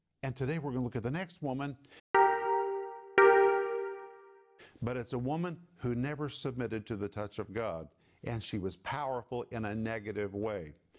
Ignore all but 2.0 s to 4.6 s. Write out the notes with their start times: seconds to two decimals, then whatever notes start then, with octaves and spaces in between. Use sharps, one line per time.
2.14 G4 A#4
3.18 G4 A#4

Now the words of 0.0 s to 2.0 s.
And today we're going to look at the next woman,